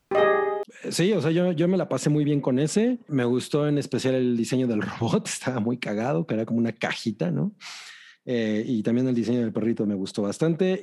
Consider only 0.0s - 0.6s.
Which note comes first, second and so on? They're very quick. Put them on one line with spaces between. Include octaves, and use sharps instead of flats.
G4 D#5 G#4